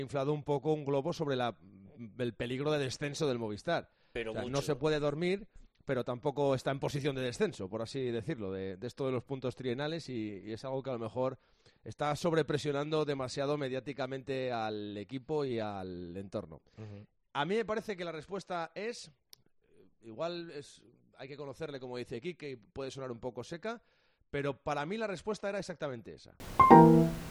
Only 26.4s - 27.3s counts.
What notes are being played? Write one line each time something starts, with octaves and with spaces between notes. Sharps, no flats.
C6
E3 A#3 E4 G5 A#5